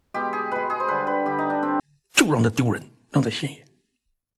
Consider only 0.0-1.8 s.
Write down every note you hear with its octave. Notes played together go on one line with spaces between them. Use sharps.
B2 G#3 G4
G#4
B2 G#3 B4
G#4
C5
D3 G3 B4
B4
D3 G3 G4
D#4
D4
D3 C4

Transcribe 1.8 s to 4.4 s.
就让他丢人，让他现眼。